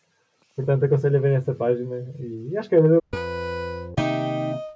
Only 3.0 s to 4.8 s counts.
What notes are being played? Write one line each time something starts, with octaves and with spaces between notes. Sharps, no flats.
F2 B4
C3 D#3 A#3 D#4 G4 D#5 E5